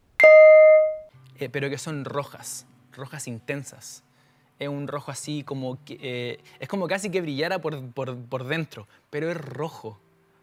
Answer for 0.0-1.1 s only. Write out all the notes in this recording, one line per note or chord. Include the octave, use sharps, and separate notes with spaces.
D#5 C7